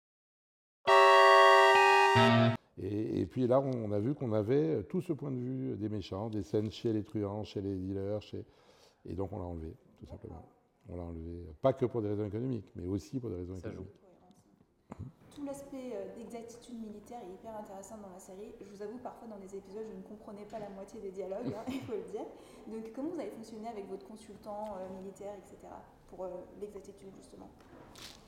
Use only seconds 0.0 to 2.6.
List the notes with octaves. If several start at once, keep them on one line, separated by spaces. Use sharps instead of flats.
G4 C#5 E5 A#5
G#5
A#2 E5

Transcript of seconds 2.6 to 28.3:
Et, puis là, on a vu qu'on avait tout ce point de vue des méchants, des scènes chez les truands, chez les dealers, chez... et donc on l'a enlevé, tout simplement. On l'a enlevé, pas que pour des raisons économiques, mais aussi pour des raisons économiques. Tout l'aspect euh, d'exactitude militaire est hyper intéressant dans la série. Je vous avoue, parfois dans des épisodes, je ne comprenais pas la moitié des dialogues, hein, il faut le dire. Donc, comment vous avez fonctionné avec votre consultant euh, militaire, etc., pour euh, l'exactitude, justement?